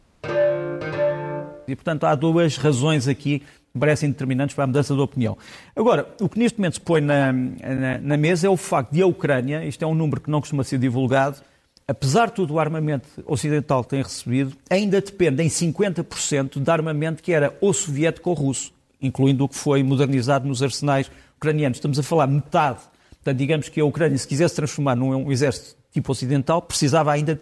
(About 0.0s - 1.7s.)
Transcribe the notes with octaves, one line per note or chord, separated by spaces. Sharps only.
D#3
D3 F3
D#3
D3 F3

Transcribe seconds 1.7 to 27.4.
E, portanto, há duas razões aqui que parecem determinantes para a mudança de opinião. Agora, o que neste momento se põe na, na, na mesa é o facto de a Ucrânia, isto é um número que não costuma ser divulgado, apesar de tudo o armamento ocidental que tem recebido, ainda depende em 50% de armamento que era ou soviético ou russo, incluindo o que foi modernizado nos arsenais ucranianos. Estamos a falar metade. Portanto, digamos que a Ucrânia, se quisesse transformar num exército tipo ocidental, precisava ainda de